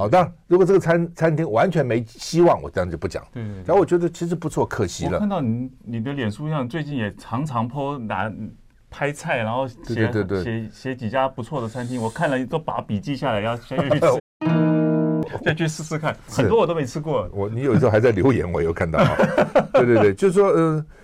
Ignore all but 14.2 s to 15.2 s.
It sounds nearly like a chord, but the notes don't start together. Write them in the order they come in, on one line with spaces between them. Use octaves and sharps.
D#4 E3 A#3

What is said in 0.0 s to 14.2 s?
哦，当然，如果这个餐餐厅完全没希望，我这样就不讲。对对。然后我觉得其实不错，可惜了。我看到你你的脸书上最近也常常 po 拿 拍菜，然后写写写几家不错的餐厅，我看了都把笔记下来，要先去